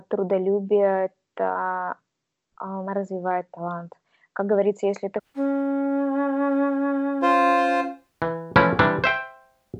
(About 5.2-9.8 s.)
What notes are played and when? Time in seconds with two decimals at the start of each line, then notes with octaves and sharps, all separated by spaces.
5.35 C#4
7.22 F4 C5
8.22 E3
8.56 E3 F3 A3 C#4 E4
8.79 C3 E3 G3 D4
9.04 C5 E5 G5